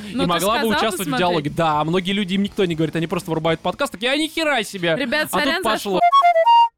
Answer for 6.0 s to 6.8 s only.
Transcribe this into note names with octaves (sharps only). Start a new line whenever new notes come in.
F5
C#6
F5
E5
A#5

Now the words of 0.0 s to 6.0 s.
Ну, и ты могла бы участвовать в посмотреть. диалоге. Да, а многие люди им никто не говорит, они просто вырубают подкаст, такие, а ни хера себе. Ребят, а сорян за пошло.